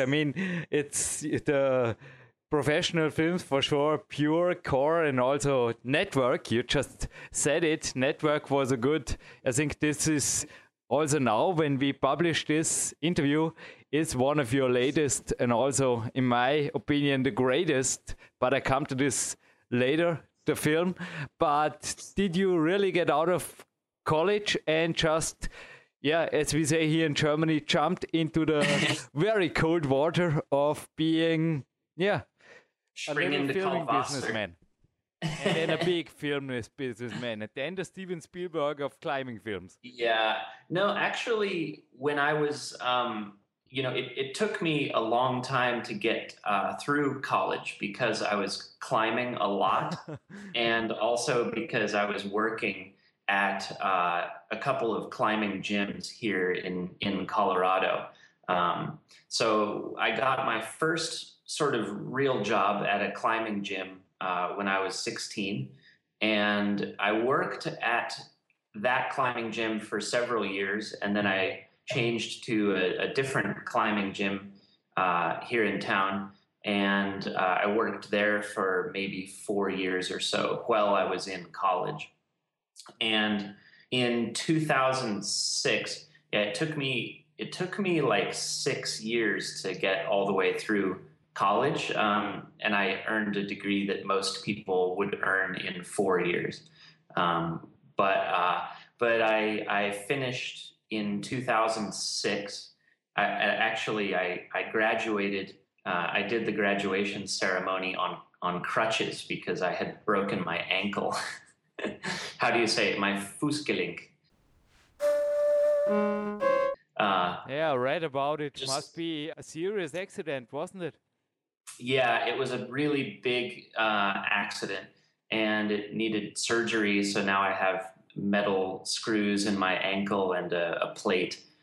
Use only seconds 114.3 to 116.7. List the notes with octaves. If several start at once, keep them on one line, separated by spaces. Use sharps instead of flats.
D5
G#3
C5 C#5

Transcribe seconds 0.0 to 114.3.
I mean, it's the professional films for sure, pure core and also network. You just said it. Network was a good. I think this is also now when we publish this interview is one of your latest and also in my opinion the greatest but i come to this later the film but did you really get out of college and just yeah as we say here in germany jumped into the very cold water of being yeah a little filming businessman. and then a big film businessman, then the end of Steven Spielberg of climbing films. Yeah, no, actually, when I was, um, you know, it, it, took me a long time to get uh, through college because I was climbing a lot, and also because I was working at uh, a couple of climbing gyms here in in Colorado. Um, so I got my first sort of real job at a climbing gym uh, when I was 16. And I worked at that climbing gym for several years. And then I changed to a, a different climbing gym uh, here in town. And uh, I worked there for maybe four years or so while I was in college. And in 2006, yeah, it took me it took me like six years to get all the way through college, um, and I earned a degree that most people would earn in four years. Um, but uh, but I, I finished in 2006. I, actually, I, I graduated. Uh, I did the graduation ceremony on on crutches because I had broken my ankle. How do you say it? My Fußgelenk.